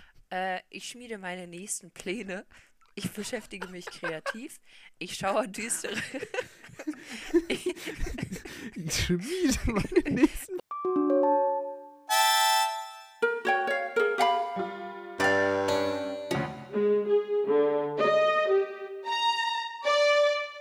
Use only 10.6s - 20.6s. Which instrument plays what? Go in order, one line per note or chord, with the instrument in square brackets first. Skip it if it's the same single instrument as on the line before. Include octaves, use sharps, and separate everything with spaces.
[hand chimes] D6
F#4
D4
C#5
A5
[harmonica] E5 G5 A5
[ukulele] A#4
F#4 C#5 G5
C#5 F5
G#4 A#4
G4 F5 F#5 B5
[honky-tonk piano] G3 F4
[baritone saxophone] G2 [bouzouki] D5 F5 [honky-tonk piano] E5 G5
[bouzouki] C#4 [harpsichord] D4
[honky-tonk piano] D2 F3 [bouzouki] C#4
[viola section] G#3
G#4
D3
D#5
G4
[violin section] A#5
D5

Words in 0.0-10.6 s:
äh, ich schmiede meine nächsten Pläne, ich beschäftige mich kreativ, ich schaue düstere Ich schmiede meine nächsten.